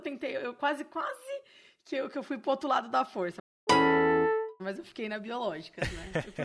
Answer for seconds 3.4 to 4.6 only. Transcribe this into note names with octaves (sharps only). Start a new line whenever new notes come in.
E2 C#4 A4 B5